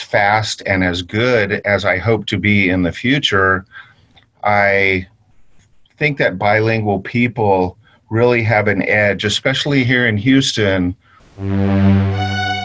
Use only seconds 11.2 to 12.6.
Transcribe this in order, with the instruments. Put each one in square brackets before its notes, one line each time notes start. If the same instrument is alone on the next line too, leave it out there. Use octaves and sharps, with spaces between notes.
[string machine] G2
F#5